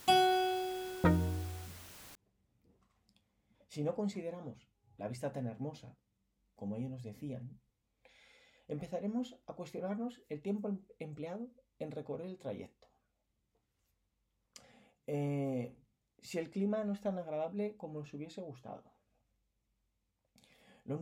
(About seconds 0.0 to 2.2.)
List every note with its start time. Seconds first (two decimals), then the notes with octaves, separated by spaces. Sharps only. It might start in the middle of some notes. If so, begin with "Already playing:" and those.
0.08 F#4
1.04 F2 D#4 A#4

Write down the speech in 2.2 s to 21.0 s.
Si no consideramos la vista tan hermosa como ellos nos decían, empezaremos a cuestionarnos el tiempo em-, empleado en recorrer el trayecto. Eh, si el clima no es tan agradable como nos hubiese gustado. Los